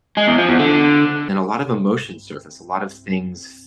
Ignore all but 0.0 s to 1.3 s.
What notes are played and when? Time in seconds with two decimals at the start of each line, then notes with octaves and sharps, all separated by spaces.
0.17 G#3
0.28 E2
0.38 F3
0.49 E2
0.59 D3